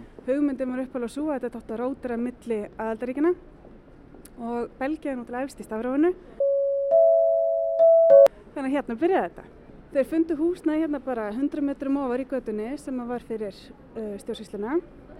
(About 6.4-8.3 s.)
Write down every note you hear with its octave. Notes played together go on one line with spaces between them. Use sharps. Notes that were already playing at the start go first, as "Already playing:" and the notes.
Already playing: C#5
E5
E5
C#5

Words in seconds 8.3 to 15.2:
þannig að hérna byrjaði þetta. Þeir fundu húsnaði hérna bara 100 metrum ofar í götunni sem var fyrir uh, stjórnsýsluna